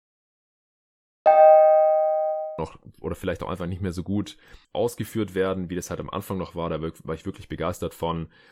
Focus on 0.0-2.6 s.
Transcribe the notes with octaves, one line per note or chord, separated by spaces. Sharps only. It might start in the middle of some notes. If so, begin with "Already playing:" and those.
D#5 G5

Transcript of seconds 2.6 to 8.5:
auch, oder vielleicht auch einfach nicht mehr so gut ausgeführt werden, wie das halt am Anfang noch war. Da war ich wirklich begeistert von,